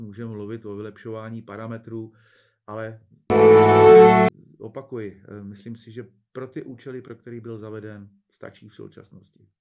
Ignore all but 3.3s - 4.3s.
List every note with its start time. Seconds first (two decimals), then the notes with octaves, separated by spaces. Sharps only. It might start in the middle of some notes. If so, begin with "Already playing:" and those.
Already playing: G#2 E3 A3 F#4 A4
3.87 A2 F#3 A3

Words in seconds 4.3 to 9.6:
opakuji, eh, myslím si, že pro ty účely, pro který byl zaveden, stačí v současnosti.